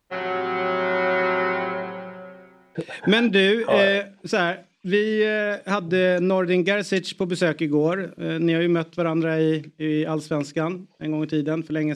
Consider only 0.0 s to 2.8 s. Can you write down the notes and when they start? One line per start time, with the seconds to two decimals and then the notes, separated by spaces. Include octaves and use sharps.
0.11 A2 C3 F3 F#3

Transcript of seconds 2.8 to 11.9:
Men du, eh, så här. Vi eh, hade Nordin Gerzic på besök igår. Eh, ni har ju mött varandra i, i Allsvenskan en gång i tiden, för länge